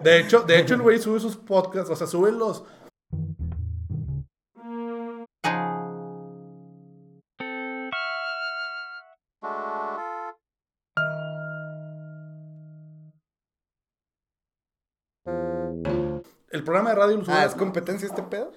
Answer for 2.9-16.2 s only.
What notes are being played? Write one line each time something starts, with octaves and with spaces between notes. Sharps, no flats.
F#2 D#3 E3
D#1 E2 A2 B3
E2 A2
G2 B2 D3 D#3
D1 C#3
A#3
C#3 F3 D#4 G#4 F#5
C4 A4
E5 F#5 C#6 F6
G#3 A3 D4 F#4
F4 A4
D#3 D#5 E5 F6
E2 F3
D2 F3 F4 C#5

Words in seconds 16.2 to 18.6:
El programa de radio lo sube. Ah, ¿es competencia este pedo?